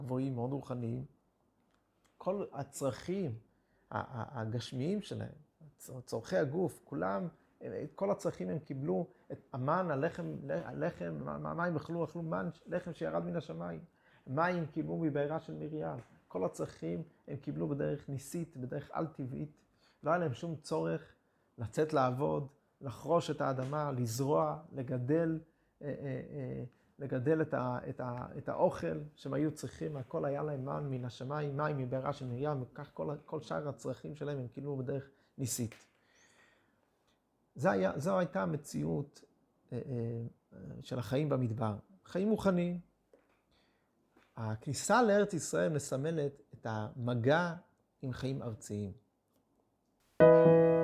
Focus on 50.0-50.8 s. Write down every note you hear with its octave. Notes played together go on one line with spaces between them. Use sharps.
E3 B4 D#5
E3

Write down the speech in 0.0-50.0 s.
גבוהים, מאוד רוחניים. כל הצרכים הגשמיים שלהם, צורכי הגוף, כולם כל הצרכים הם קיבלו, את המן, הלחם, הלחם, הם אכלו? אכלו מן, לחם שירד מן השמיים. מים קיבלו מבעירה של מרים. כל הצרכים הם קיבלו בדרך ניסית, בדרך על-טבעית. לא היה להם שום צורך לצאת לעבוד, לחרוש את האדמה, לזרוע, לגדל, אה, אה, אה, לגדל את, ה, את, ה, את האוכל שהם היו צריכים, הכל היה להם מן מן השמיים, מים מבעירה של מרים, וכך כל, כל שאר הצרכים שלהם הם קיבלו בדרך ניסית. היה, זו הייתה המציאות של החיים במדבר. חיים מוכנים. הכניסה לארץ ישראל מסמלת את המגע עם חיים ארציים.